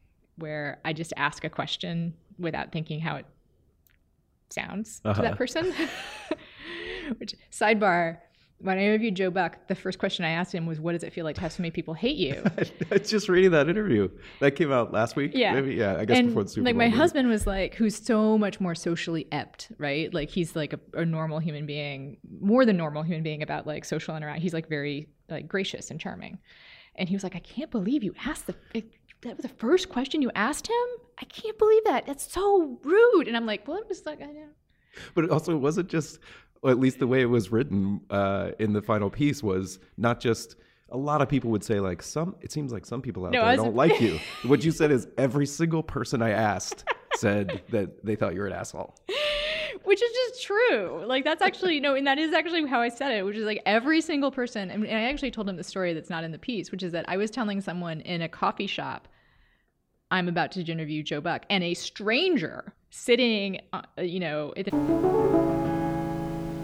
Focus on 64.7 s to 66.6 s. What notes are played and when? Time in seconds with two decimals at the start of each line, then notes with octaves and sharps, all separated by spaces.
64.72 C#3 D4
64.88 A3 E4
65.03 E3 F#4
65.14 A4
65.19 C#3
65.24 G4
65.34 C#3 E4
65.49 E3
65.65 E3
65.81 C#3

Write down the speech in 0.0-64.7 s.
where i just ask a question without thinking how it sounds to Uh-huh. that person. Which sidebar, when I interviewed Joe Buck, the first question I asked him was, "What does it feel like to have so many people hate you?" I just reading that interview that came out last week. Yeah. maybe. Yeah, I guess and before the Super like Bowl. my husband was like, who's so much more socially ept, right? Like he's like a, a normal human being, more than normal human being about like social interaction. He's like very like gracious and charming, and he was like, I can't believe you asked the. It, that was the first question you asked him. I can't believe that. That's so rude. And I'm like, well, it was like, I know. But it also wasn't just, or at least the way it was written uh, in the final piece was not just. A lot of people would say like some. It seems like some people out No, there don't like you. what you said is every single person I asked said that they thought you were an asshole. which is just true. Like that's actually no, and that is actually how I said it, which is like every single person. And I actually told him the story that's not in the piece, which is that I was telling someone in a coffee shop, I'm about to interview Joe Buck, and a stranger sitting, uh, you know, at the